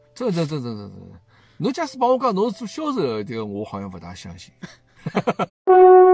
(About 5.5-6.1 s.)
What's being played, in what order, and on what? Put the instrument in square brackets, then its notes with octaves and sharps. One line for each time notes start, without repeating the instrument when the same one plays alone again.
[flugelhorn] F#4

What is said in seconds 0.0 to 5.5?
真真真真真真。侬假使帮我讲侬是做销售的，这个我好像勿大相信。